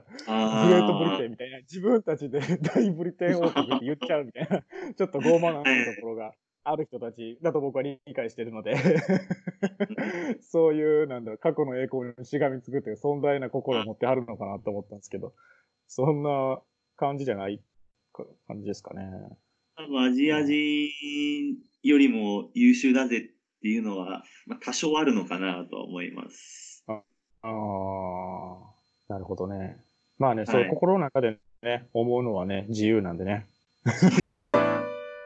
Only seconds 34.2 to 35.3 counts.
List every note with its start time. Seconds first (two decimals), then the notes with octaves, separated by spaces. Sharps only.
34.54 A2 E3 B3 D4 B4 D5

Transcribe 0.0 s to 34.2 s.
グレートブリテンみたいな、自分たちで 大ブリテン王国って言っちゃうみたいな、ちょっと傲慢なところがある人たちだと僕は理解してるので、そういう、なんだ過去の栄光にしがみつくという壮大な心を持ってはるのかなと思ったんですけど、そんな感じじゃないか感じですかね。多分アジア人よりも優秀だぜっていうのは、まあ、多少あるのかなとは思います。ああ、なるほどね。まあね、そう、はい心の中でね、思うのはね、自由なんでね。